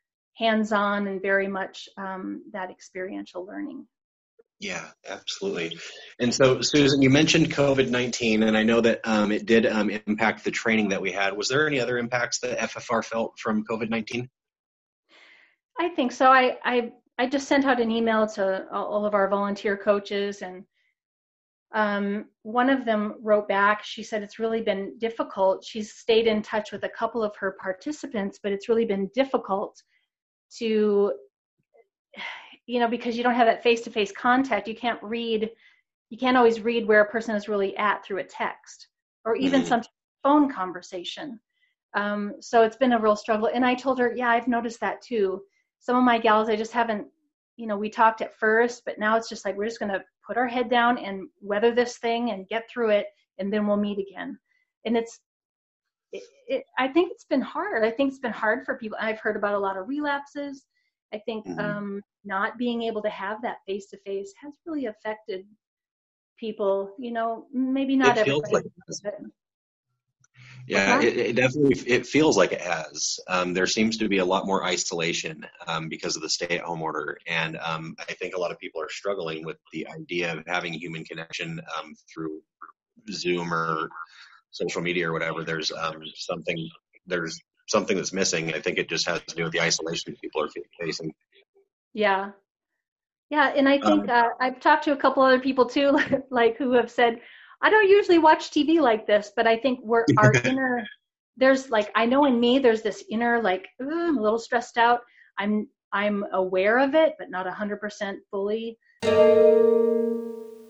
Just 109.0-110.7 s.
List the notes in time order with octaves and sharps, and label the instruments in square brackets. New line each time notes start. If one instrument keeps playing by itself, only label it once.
[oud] A#3 A4 D#5